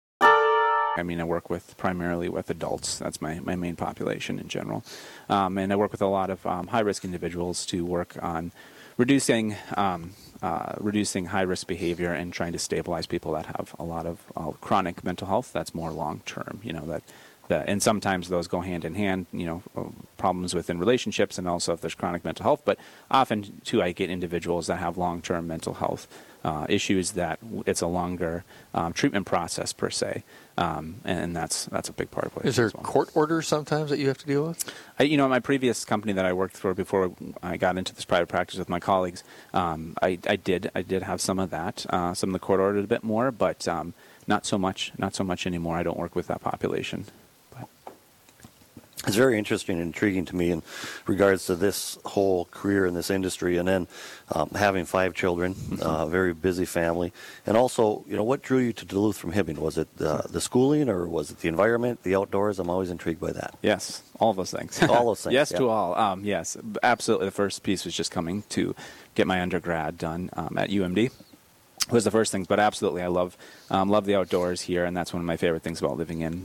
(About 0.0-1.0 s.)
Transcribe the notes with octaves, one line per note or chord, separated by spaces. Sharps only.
A4 A#4 D5 G5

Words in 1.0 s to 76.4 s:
I mean, I work with primarily with adults. That's my, my main population in general. Um, and I work with a lot of um, high risk individuals to work on reducing. Um, uh, reducing high risk behavior and trying to stabilize people that have a lot of uh, chronic mental health that's more long term. You know that that, and sometimes those go hand in hand. You know, uh, problems within relationships, and also if there's chronic mental health. But often, too, I get individuals that have long-term mental health uh, issues that it's a longer um, treatment process per se, um, and that's that's a big part of what I Is there well. court orders sometimes that you have to deal with? I, you know, my previous company that I worked for before I got into this private practice with my colleagues, um, I, I did I did have some of that, uh, some of the court ordered a bit more, but um, not so much, not so much anymore. I don't work with that population. It's very interesting and intriguing to me in regards to this whole career in this industry, and then um, having five children, uh, very busy family, and also, you know, what drew you to Duluth from Hibbing? Was it uh, the schooling, or was it the environment, the outdoors? I'm always intrigued by that. Yes, all of those things. All those things, yes yeah. to all. Um, yes, absolutely. The first piece was just coming to get my undergrad done um, at UMD. Was the first things, but absolutely, I love um, love the outdoors here, and that's one of my favorite things about living in